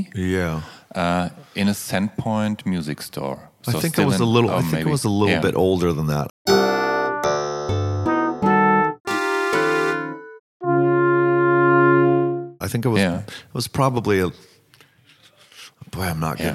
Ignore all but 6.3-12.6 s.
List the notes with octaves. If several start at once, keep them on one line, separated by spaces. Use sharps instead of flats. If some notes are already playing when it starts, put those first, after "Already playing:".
C2 G3 D4 F4 G4 F#5
D2 D5
G2 A4
B3 D#4 E4
D#3 G3 F#4 A4
D#4 F4 G4 A#5
D#3 F3 C#4 A4 B5 F#6
C#3 F4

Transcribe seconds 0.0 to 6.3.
yeah uh, in a Sandpoint music store. I think it was a little. oh, I think maybe- I was a little yeah. bit older than that.